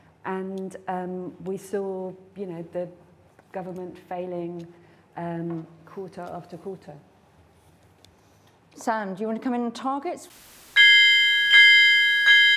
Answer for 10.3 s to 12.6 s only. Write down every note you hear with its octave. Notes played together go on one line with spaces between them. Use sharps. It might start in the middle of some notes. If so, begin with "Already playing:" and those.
G#6 C7 G7
G#6 C7 G7
G#6 C7 G7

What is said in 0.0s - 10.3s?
And um, we saw, you know, the government failing um, quarter after quarter. Sam, do you want to come in on targets?